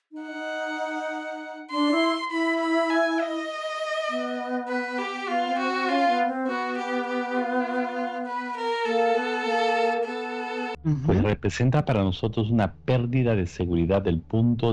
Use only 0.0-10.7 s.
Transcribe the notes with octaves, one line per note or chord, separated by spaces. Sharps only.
D#4
F#5
D#4
D4 C6
E4
E4 B5
B5
G#5
D#5
B3
B4
G4
B3 F4
C4
F#4
C4
C#4 F4
B3
C4
B3 F#4
G4
G4
F4
B4
A#4
A#3 A4
B3
A#3
B3 A4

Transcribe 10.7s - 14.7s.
pues representa para nosotros una pérdida de seguridad del punto,